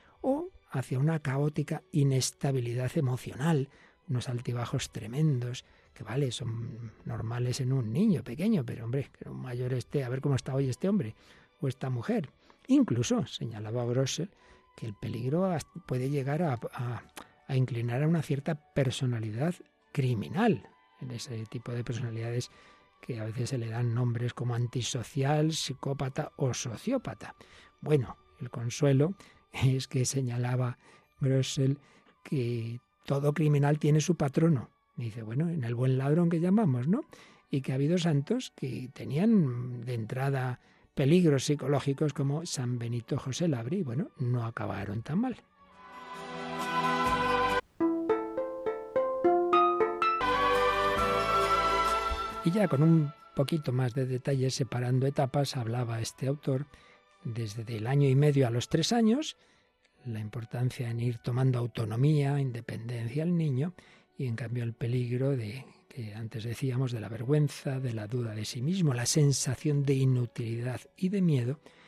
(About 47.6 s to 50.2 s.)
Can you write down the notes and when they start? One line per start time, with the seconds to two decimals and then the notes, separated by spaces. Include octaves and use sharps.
47.81 E4
48.09 A4
48.37 C5
48.66 A4
48.96 C5
49.24 F4
49.53 F4 D#6
49.80 A4
50.02 E6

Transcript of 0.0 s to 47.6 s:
o hacia una caótica inestabilidad emocional, unos altibajos tremendos, que vale, son normales en un niño pequeño, pero hombre, que un mayor esté, a ver cómo está hoy este hombre o esta mujer. Incluso, señalaba Grossel, que el peligro puede llegar a, inclinar a una cierta personalidad criminal, en ese tipo de personalidades que a veces se le dan nombres como antisocial, psicópata o sociópata. Bueno, el consuelo es que señalaba Grossel que todo criminal tiene su patrono. dice, bueno, en el buen ladrón que llamamos, ¿no? Y que ha habido santos que tenían de entrada peligros psicológicos como San Benito José Labri, bueno, no acabaron tan mal.